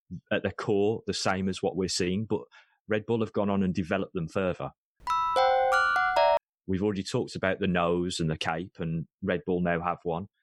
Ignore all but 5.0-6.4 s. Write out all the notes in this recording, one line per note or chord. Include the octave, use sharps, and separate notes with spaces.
B5 E6
C5 F#5 G5
D6 F6 F#6
F#5
D5 E5 A#5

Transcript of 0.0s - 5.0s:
at their core the same as what we're seeing, but Red Bull have gone on and developed them further.